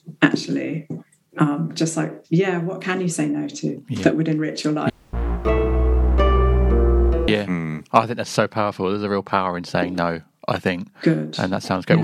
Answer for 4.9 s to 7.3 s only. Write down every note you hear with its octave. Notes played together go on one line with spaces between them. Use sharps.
A#1
B1 A2 A3 E5
G3 D5
A#2
E3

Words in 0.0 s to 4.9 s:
actually. Um just like yeah what can you say no to that would enrich your life?